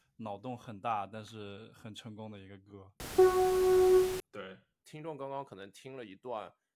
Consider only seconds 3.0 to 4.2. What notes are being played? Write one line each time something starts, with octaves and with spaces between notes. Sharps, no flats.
F#4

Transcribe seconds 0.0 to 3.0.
脑洞很大，但是很成功的一个歌。